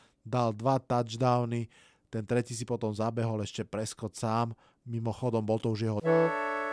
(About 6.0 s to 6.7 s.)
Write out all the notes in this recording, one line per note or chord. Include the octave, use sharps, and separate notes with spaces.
E3 D4 A4 C#5 E5